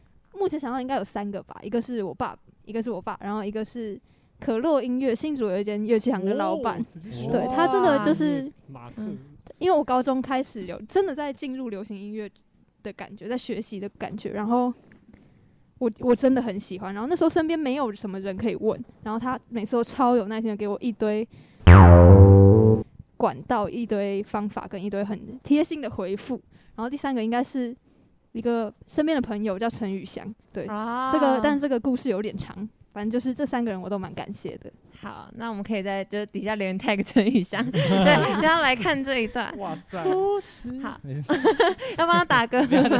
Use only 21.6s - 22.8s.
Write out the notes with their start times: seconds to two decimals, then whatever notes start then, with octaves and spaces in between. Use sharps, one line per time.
21.67 F2
21.74 G2
21.81 F2
22.09 G2
22.52 A2